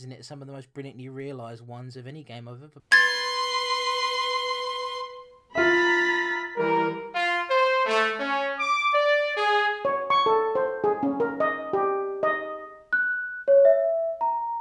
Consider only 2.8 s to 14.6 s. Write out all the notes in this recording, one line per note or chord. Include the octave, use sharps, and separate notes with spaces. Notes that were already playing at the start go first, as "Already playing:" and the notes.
B4 C6 G#6 A6
F4 E5 A#5 B5 A6 B6
E3 G3 A#4
F4
C5
A3
C#4
D6
D5
G#4
C#5
C#6
A4
C5
G#4
C#4
A#4
D#5
G4
D#5
F#6
C#5
E5
A#5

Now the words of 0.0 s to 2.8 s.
in it are some of the most brilliantly realised ones of any game I've ever